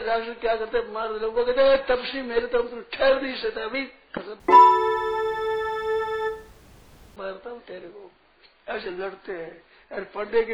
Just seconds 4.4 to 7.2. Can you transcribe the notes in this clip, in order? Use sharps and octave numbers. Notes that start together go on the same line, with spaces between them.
F#4 A4 B5 A6